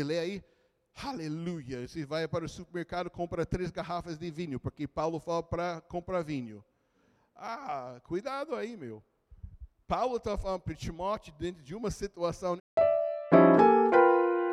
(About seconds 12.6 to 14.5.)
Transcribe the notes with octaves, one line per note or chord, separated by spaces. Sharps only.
D5 E5
F3 G3 C#4 D#4 E4
A#3 G4 A4 G#5
F4 A#4 B4 G5 B5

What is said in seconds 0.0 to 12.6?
lê aí? Aleluia. Você vai para o supermercado compra três garrafas de vinho, porque Paulo fala para comprar vinho. Ah, cuidado aí, meu. Paulo está falando para Timóteo dentro de uma situação